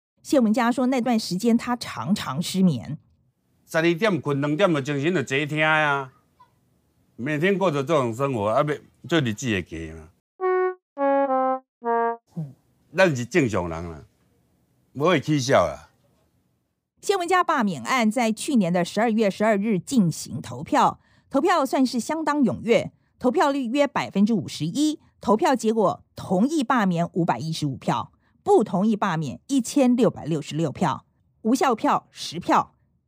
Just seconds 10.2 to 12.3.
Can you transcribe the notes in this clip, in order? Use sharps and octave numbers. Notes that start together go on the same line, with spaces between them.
F#4
C#4
C4
A#3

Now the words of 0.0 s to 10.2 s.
谢文佳说，那段时间他常常失眠，十二点困，两点的精神就坐听呀。每天过着这种生活，啊，别做日子会过嘛。